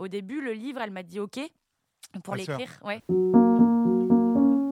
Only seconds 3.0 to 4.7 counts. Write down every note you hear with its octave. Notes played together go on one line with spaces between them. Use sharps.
F#3
A#3
A#3
F#3
A#3
C#4